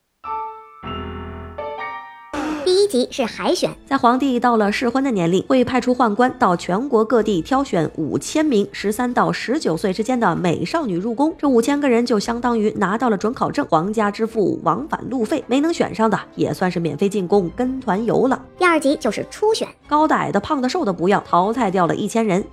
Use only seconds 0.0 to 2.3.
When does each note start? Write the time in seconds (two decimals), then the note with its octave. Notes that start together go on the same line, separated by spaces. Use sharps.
0.24 A4 A5 D6 E6
0.83 E1 C2 E6 F7
1.58 A4 D5
1.78 G5 A#5 D6 A#6 C#7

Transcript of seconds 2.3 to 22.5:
第一级是海选，在皇帝到了适婚的年龄，会派出宦官到全国各地挑选五千名十三到十九岁之间的美少女入宫。这五千个人就相当于拿到了准考证，皇家支付往返路费，没能选上的也算是免费进宫跟团游了。第二级就是初选，高的矮的胖的瘦的不要，淘汰掉了一千人。